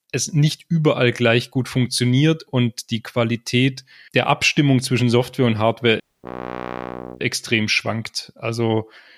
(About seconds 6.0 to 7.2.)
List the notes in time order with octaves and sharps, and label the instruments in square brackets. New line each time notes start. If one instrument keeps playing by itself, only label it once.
[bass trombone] B1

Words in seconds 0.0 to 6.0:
es nicht überall gleich gut funktioniert und die Qualität der Abstimmung zwischen Software und Hardware